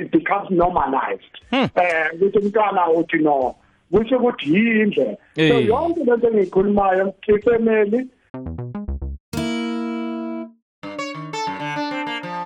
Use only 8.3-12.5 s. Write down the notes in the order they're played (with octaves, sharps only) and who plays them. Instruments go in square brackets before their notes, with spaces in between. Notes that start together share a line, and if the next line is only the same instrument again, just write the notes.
[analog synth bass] C3
E2
B2
G#3
C#2
C#2
[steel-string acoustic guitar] A#3 E4
[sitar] G2
C#5
D#3
A4
F#2
D3
D4
C4
A#3
F3